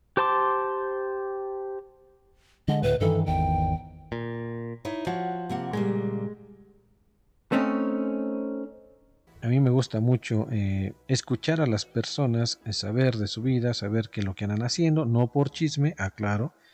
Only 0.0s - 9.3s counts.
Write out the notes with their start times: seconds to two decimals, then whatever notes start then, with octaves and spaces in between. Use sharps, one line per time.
0.17 G4 C5 A5 C6 D6
2.68 D3 G#3 D#5
2.83 D2 A2 B4
3.01 G2 D#3 E3 A4
3.26 G#1 E2 D#3 G5
4.12 A#2
4.85 D#4 E4 C#5
5.07 F3 F#4 C#5 F#5
5.50 C3 A#3 F#5
5.73 A#2 C#3 G3 G#3
7.52 A3 C4 C#4 D#4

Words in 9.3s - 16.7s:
A mí me gusta mucho eh, escuchar a las personas, eh, saber de su vida, saber qué es lo que andan haciendo, no por chisme, aclaro,